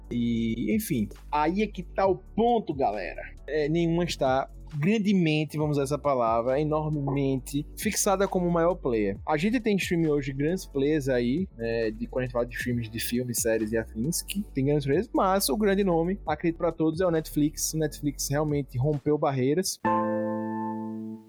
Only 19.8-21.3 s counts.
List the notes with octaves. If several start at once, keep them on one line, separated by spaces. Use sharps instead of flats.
A2 C5 A5